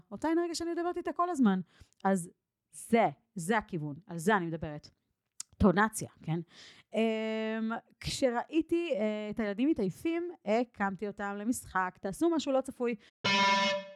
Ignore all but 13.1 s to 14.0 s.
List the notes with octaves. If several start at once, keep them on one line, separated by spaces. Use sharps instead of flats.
D5 B5